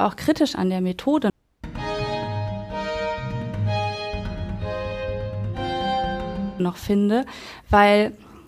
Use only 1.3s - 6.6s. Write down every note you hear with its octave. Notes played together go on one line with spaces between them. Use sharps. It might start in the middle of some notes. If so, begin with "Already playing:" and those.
D#3
C#3 D#4 G#4 D#5 G#5
A#2
G#2
G3
G#3 D#4 A#4 D#5
G3
C3
A#2
G2
G#2
G#4 D#5 G#5
G2
F2
F2
G2
F2 G#4 C5 D#5
G2
G2
G#2
G#2
F3
D#3 C4 F4 C5 G5
G3
F3
G#3
G3